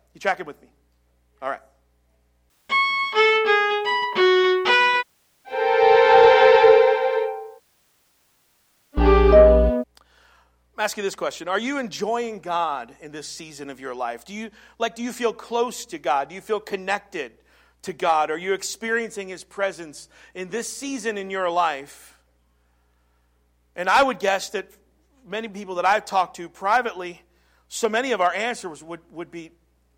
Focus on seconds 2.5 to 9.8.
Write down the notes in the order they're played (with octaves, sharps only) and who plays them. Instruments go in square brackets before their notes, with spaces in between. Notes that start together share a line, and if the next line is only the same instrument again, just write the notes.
[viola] C#6
A4
G#4
B5
F#4
B4
[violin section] A4 A#4 C5 G5
[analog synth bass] A#1 [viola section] D4 G4 G#4
[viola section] B3 [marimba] D#5